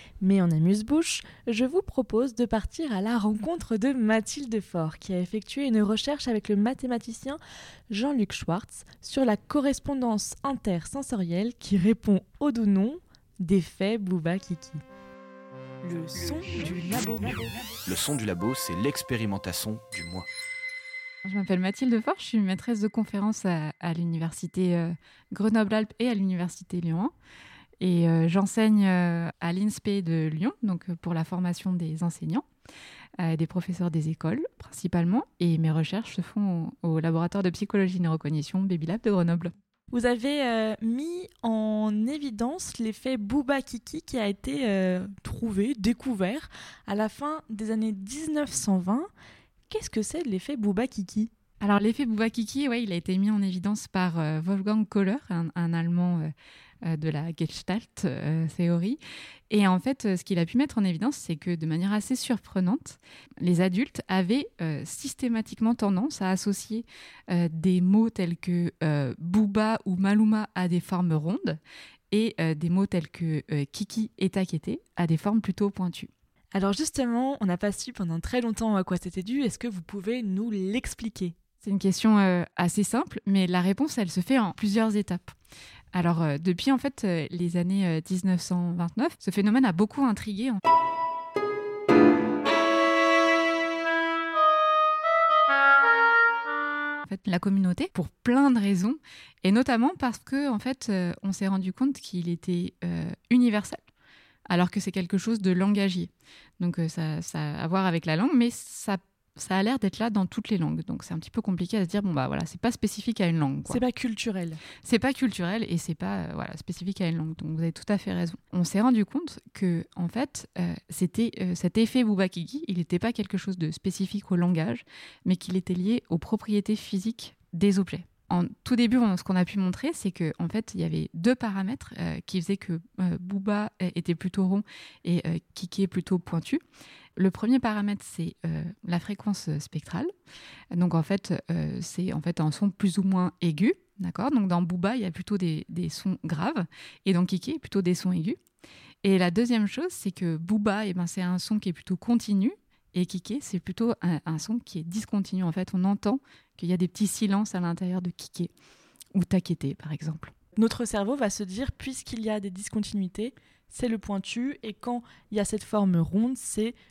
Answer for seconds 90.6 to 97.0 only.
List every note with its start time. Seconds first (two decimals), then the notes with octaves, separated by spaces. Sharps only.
90.65 E5 B5
91.36 G#4
91.89 A3 B3 D4 E4 F4 G#4
92.45 E4 C#5
93.85 E4
94.34 D#5
95.04 E5
95.29 D#5
95.49 C#4
95.83 A#4
96.46 D4